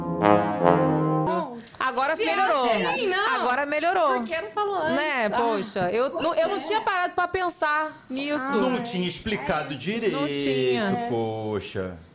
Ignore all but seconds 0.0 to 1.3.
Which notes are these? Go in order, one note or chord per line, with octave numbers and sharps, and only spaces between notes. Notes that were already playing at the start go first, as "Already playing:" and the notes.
Already playing: E2 C#3 F3
G#2
F2 D#3 G3 C4